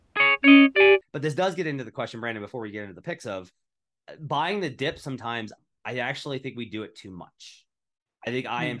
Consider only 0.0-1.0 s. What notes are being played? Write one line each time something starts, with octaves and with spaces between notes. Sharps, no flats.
G#4 C#5
C#4 C#5 D#5
G4 D5 G#5